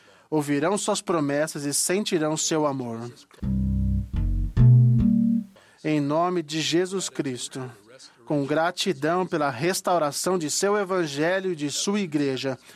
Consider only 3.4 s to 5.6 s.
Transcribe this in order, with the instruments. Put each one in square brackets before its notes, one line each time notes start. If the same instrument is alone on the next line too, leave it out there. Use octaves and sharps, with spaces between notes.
[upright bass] C2 G2
F#1 D#3
B2 A3
G3 A#3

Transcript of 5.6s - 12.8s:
Em nome de Jesus Cristo, com gratidão pela restauração de seu evangelho e de sua igreja,